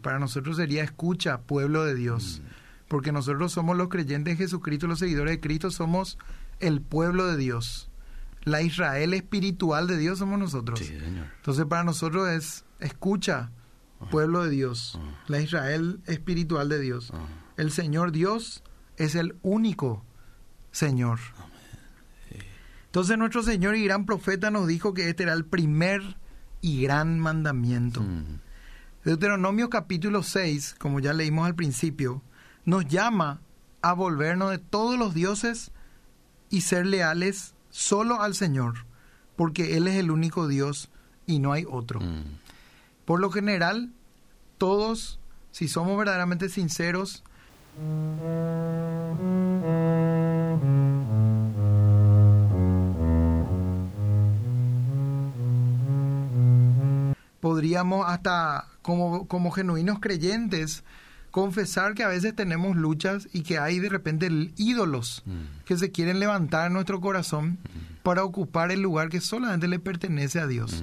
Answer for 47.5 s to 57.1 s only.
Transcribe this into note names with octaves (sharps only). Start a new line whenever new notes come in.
D#3
E3
F#3
E3
C#3
A2
G#2
F#2
E2
F#2
G#2
B2
C#3
B2
C#3
B2
C#3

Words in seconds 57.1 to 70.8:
podríamos hasta como, como genuinos creyentes confesar que a veces tenemos luchas y que hay de repente ídolos Mm. que se quieren levantar en nuestro corazón para ocupar el lugar que solamente le pertenece a Dios.